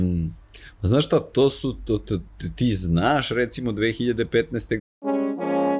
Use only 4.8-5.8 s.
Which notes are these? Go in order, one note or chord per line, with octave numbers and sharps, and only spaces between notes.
G3 G#3 C#4
F3 G#3 A#3 C#4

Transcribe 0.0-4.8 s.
Mm. Pa znaš šta, to su, to, to, ti znaš recimo 2015.